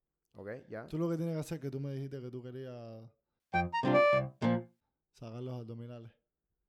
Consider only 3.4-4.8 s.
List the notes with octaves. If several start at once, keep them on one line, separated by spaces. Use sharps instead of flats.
F2 G5
A#5
C3 G3 D4 F4
D5
C2
A#2 F3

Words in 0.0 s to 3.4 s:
ok, ya. Tú lo que tienes que hacer es que tú me dijiste que tú querías